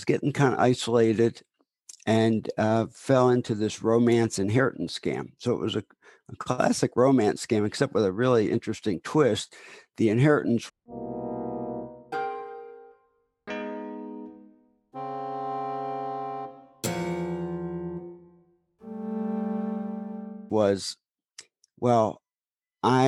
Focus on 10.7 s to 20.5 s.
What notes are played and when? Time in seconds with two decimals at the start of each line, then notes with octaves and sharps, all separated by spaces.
10.88 C2 B2 A#3
12.12 C4 G#4 A#4 G5
13.47 G#3 B3 D#4
14.94 C#3 C4
16.84 E2 F3 F#5
18.84 G3 A3